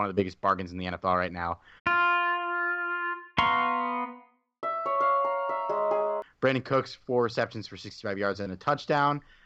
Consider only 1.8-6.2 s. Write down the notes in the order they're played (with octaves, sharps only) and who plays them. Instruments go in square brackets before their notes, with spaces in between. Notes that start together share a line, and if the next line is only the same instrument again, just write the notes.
[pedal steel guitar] F4
B3 F5 A#5 C6 C#6
[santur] E5
C#5
F5
A#5
E5
G#3
G#4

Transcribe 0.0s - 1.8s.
of the biggest bargains in the NFL right now.